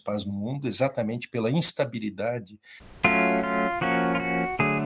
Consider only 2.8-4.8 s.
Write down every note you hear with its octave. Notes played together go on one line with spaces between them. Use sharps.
F#3 A3 C#4 F4
F4
F3 A#3 C#4 F#4
F4
F#4
D3 F#3 A3 G#4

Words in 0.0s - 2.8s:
paz no mundo, exatamente pela instabilidade